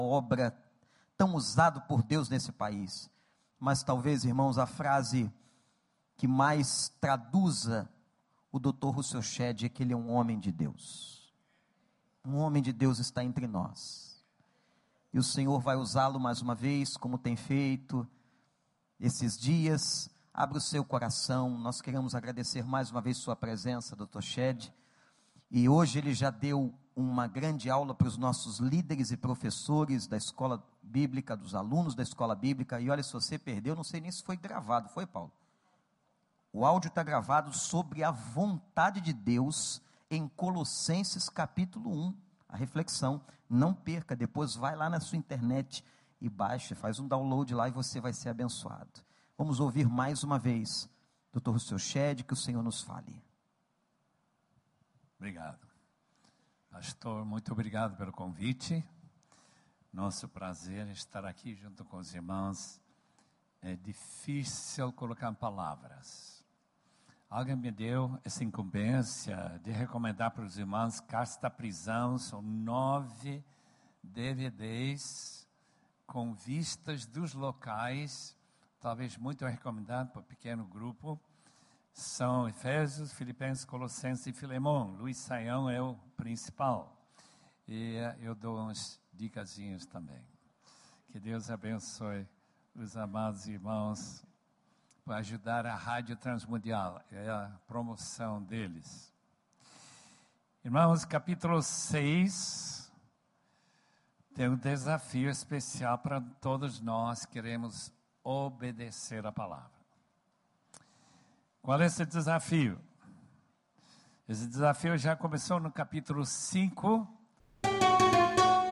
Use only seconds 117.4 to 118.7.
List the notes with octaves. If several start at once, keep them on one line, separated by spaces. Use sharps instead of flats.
G4
F#4
F#4
F4
F#4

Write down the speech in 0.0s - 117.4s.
obra tão usado por Deus nesse país. Mas talvez, irmãos, a frase que mais traduza o Dr. Russell Shedd é que ele é um homem de Deus. Um homem de Deus está entre nós. E o Senhor vai usá-lo mais uma vez, como tem feito esses dias Abra o seu coração. Nós queremos agradecer mais uma vez sua presença, Dr. Shed. E hoje ele já deu uma grande aula para os nossos líderes e professores da escola bíblica, dos alunos da escola bíblica. E olha, se você perdeu, não sei nem se foi gravado, foi, Paulo? O áudio está gravado sobre a vontade de Deus em Colossenses capítulo 1. A reflexão. Não perca, depois vai lá na sua internet e baixa, faz um download lá e você vai ser abençoado. Vamos ouvir mais uma vez, Dr. Rousseau Shed, que o Senhor nos fale. Obrigado. Pastor, muito obrigado pelo convite. Nosso prazer estar aqui junto com os irmãos. É difícil colocar palavras. Alguém me deu essa incumbência de recomendar para os irmãos Carta da Prisão. São nove DVDs com vistas dos locais talvez muito recomendado para pequeno grupo, são Efésios, Filipenses, Colossenses e Filemão. Luiz Saião é o principal. E eh, eu dou umas dicasinhas também. Que Deus abençoe os amados irmãos para ajudar a Rádio Transmundial, é a promoção deles. Irmãos, capítulo 6 tem um desafio especial para todos nós que queremos obedecer a palavra. Qual é esse desafio? Esse desafio já começou no capítulo 5,